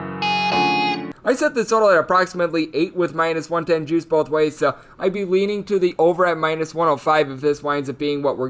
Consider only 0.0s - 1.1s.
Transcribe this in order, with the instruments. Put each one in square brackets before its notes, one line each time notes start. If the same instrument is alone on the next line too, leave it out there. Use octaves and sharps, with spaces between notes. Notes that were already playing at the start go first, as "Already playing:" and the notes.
Already playing: [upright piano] F#2 C#3 E3
[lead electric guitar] G#4
[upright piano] D3 F3 A3 C#4 [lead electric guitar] G#4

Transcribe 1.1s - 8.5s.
I set this total at approximately 8 with minus 110 juice both ways, so I'd be leaning to the over at minus 105 if this winds up being what we're